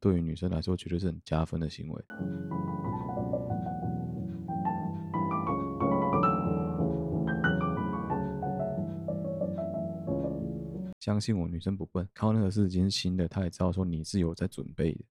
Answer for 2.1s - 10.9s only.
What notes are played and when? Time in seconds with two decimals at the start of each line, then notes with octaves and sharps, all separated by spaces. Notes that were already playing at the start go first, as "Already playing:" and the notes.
Already playing: F#6
2.19 F#2 C#3 E3
2.51 F#2 C#3 E3 B5
2.68 B5
2.84 C#2 B2 F#3 B5
2.92 A5
3.01 B5
3.09 F#5
3.17 C#2 B2 F#3 D5
3.33 D5
3.50 E2 B2 F#3 F#5
3.66 F#5
3.82 E2 B2 F#3 F#5
4.16 F#2 E3
4.48 F#2 E3 G5
4.65 A5
4.81 G2 E3
5.14 G2 E3 B5
5.31 D6
5.47 C#2 C#3 F#3 C#6
5.80 C#2 C#3 F#3 C#6
5.91 B5
6.02 B5
6.13 E2 D3 F#3 D6
6.23 E6
6.45 E2 D3 F#3
6.78 D2 C#3 E3
7.12 D2 C#3 E3
7.27 G6
7.44 E2 C#3 F#3 F#6
7.61 D6
7.77 E2 C#3 F#3 B5
7.93 C#6
8.10 D2 C#3 F#3 A5
8.42 D2 C#3 F#3 F#5
8.60 E5
8.75 G2 E3
9.08 G2 E3 D5
9.24 C#5
9.41 F#2 E3 D5
9.58 E5
9.74 F#2 E3 E5
10.07 C#2 C#3 E3 C#5
10.24 D5
10.40 C#2 C#3 E3
10.74 F#3